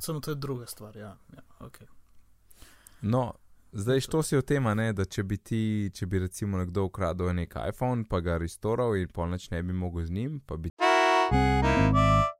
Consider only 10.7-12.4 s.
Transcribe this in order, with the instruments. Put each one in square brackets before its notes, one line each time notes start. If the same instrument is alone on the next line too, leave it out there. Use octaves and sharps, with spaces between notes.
[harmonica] E4 F#4 A#4
[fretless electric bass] C2 C4 [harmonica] G#4 F#5
[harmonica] A#3 D#4 E4
[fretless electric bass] G#1 C4
[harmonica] D5 E5